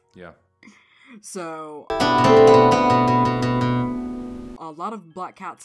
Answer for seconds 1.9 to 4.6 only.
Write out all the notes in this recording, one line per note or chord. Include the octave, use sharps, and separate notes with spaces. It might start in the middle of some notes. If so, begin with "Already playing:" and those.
Already playing: E4 G4 A4
B2 B3 D4
B2
A3 C4
B2
B3
B2
B2 B3
B2
B2
B2
B2
B2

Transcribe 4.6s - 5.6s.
a lot of black cats